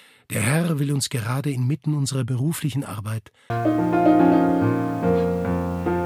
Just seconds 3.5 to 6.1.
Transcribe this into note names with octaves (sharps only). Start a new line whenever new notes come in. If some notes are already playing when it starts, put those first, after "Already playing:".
Already playing: A#2 F4
D#4
F3
F4
D#4
F3 C#4
D#4
A#2
F2 A#3
F2
F3